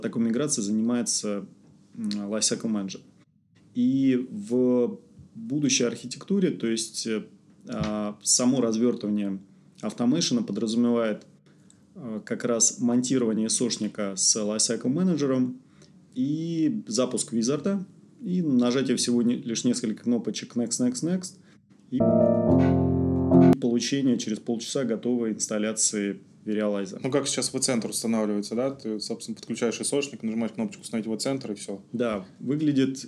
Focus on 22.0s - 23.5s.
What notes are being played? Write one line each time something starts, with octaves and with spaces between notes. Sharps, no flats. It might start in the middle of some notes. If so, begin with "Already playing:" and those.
Already playing: A2 F3 A#3 D5 E5
D#5
D5
F2 C3 F3
C3 F3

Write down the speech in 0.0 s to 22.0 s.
такой миграцией занимается Lifecycle Manager. И в будущей архитектуре, то есть э, а, само развертывание автомейшена подразумевает э, как раз монтирование сошника с Lifecycle менеджером и запуск визарда, и нажатие всего лишь несколько кнопочек Next, Next, Next, и